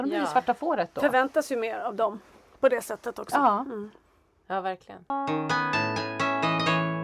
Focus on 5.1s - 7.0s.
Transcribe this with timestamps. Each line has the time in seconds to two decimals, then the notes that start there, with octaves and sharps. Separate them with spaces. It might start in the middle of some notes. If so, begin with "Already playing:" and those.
Already playing: C#4
5.27 D#3
5.49 B3 G#5
5.73 A2 A5
5.96 A2 G#5
6.19 C#4 E5
6.42 E3 D#5
6.59 D#5
6.66 E3 C#5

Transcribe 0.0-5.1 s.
De blir Ja. svarta fåret då. Förväntas ju mer av dem. På det sättet också. Ja. Ja verkligen.